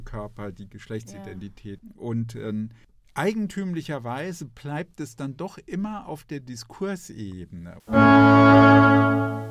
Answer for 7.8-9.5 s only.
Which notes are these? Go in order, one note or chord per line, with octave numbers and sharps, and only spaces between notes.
A2 C#4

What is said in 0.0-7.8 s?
Körper, die Geschlechtsidentität. Ja. Und ähm, Eigentümlicherweise bleibt es dann doch immer auf der Diskursebene.